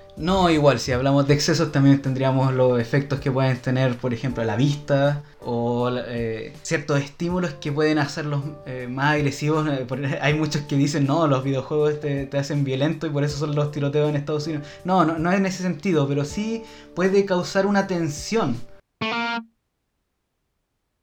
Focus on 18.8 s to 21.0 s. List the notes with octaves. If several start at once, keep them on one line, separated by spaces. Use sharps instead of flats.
A3
A#3